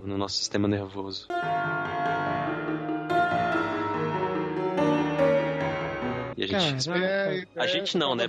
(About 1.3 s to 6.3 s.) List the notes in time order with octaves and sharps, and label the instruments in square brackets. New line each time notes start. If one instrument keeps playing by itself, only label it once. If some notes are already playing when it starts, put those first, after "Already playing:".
Already playing: [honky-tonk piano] F4
G1
G1
G1
G1
A#1
D#3
D#3
D#3
A#1 F4
A#1
G#2 E4
G#2
D#2
F#3
D#3
F#3
D#2 D4
D#3
D#2 C#4
D#3
C#2
C#2
B2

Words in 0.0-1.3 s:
no nosso sistema nervoso.